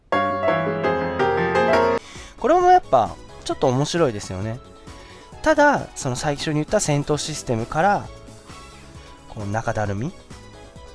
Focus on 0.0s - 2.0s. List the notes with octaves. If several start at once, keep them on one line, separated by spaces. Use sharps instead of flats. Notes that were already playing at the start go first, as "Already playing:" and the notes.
G2 C#5 F5
G2
E5
E3 C#5 F5
G#3
F2 G#4 C5
F2
C3 G4 A#4
F3
A#3 G#4 C5
E5
F2 A#4 C#5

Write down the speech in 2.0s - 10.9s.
これもやっぱちょっと面白いですよね。ただ、その最初に言った戦闘システムから、こう中だるみ